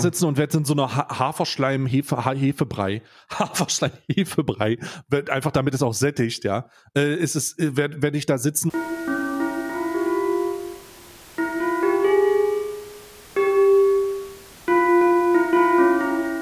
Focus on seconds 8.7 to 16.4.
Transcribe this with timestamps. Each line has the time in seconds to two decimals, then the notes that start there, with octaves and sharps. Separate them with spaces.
8.74 E4
9.08 C#4
9.40 E4
9.69 E4
9.73 F4
9.95 G4
10.06 F4
11.38 E4
11.60 F4
11.83 G4
12.04 G#4
13.37 G4
14.68 F4
15.01 F4
15.34 E4
15.53 F4
15.56 E4
15.78 C#4
16.01 E4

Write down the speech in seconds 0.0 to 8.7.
sitzen und werde in so einer ha Haferschleim, Hefe, ha Hefebrei, Haferschleim, Hefebrei, einfach damit es auch sättigt, ja, äh, ist es, äh, werde werd ich da sitzen